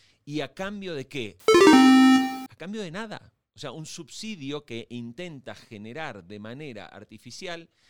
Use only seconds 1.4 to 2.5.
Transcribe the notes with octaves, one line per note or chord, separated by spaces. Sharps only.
A4
F4
G4
D#4
C4